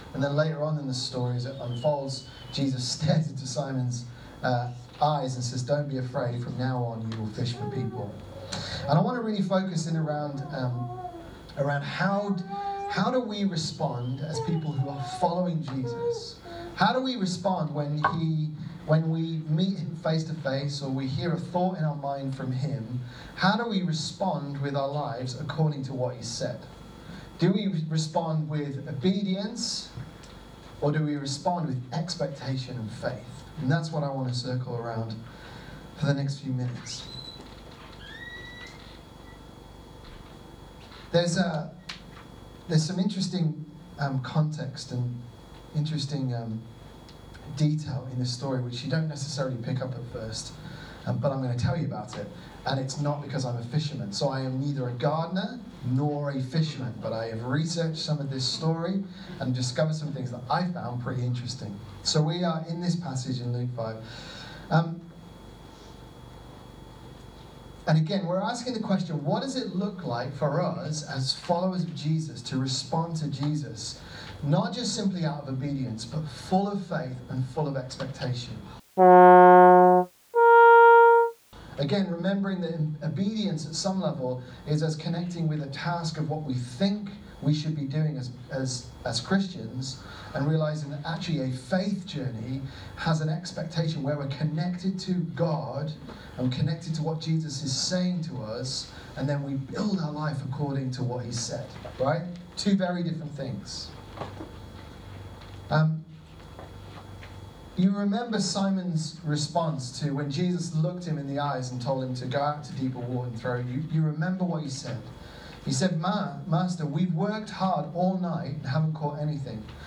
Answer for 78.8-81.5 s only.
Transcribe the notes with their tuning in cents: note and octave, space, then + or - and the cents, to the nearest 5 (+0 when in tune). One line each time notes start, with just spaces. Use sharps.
F#3 -40
A#4 +0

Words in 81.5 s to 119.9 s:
Again, remembering that obedience at some level is us connecting with a task of what we think we should be doing as, as, as Christians, and realizing that actually a faith journey has an expectation where we're connected to God and connected to what Jesus is saying to us, and then we build our life according to what He said, right? Two very different things. Um, you remember Simon's response to when Jesus looked him in the eyes and told him to go out to deeper water and throw. You, you remember what he said. He said, Ma, Master, we've worked hard all night and haven't caught anything.